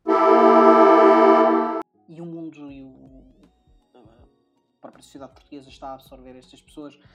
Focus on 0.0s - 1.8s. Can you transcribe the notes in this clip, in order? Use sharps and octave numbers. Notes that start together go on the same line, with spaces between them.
A#3 E4 G4 A4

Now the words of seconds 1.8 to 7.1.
e o mundo e o, própria sociedade portuguesa está a absorver estas pessoas